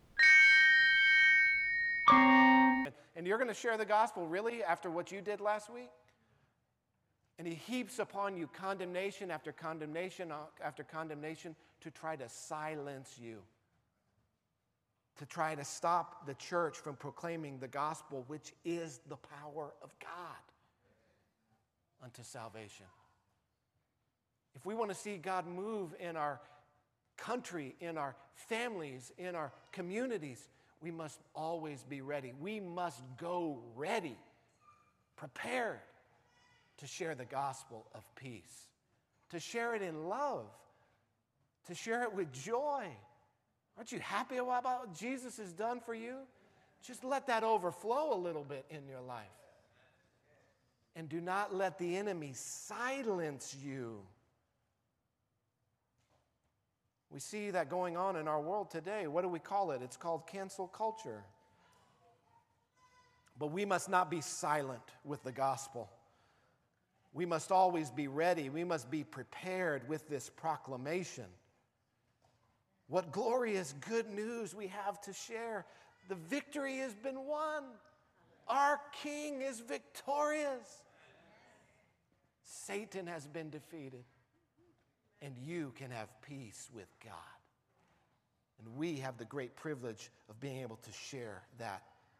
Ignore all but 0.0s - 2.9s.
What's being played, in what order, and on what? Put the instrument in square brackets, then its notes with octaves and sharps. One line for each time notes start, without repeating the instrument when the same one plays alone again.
[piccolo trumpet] G6 [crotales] A#6 C#7
[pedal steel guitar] C4 C#5 D6 [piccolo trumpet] A#5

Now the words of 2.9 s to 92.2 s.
And, and you're going to share the gospel, really, after what you did last week? And he heaps upon you condemnation after condemnation uh, after condemnation to try to silence you, to try to stop the church from proclaiming the gospel, which is the power of God unto salvation. If we want to see God move in our country, in our families, in our communities, we must always be ready. We must go ready, prepared to share the gospel of peace, to share it in love, to share it with joy. Aren't you happy about what Jesus has done for you? Just let that overflow a little bit in your life. And do not let the enemy silence you. We see that going on in our world today. What do we call it? It's called cancel culture. But we must not be silent with the gospel. We must always be ready. We must be prepared with this proclamation. What glorious good news we have to share. The victory has been won. Our King is victorious. Satan has been defeated. And you can have peace with God. And we have the great privilege of being able to share that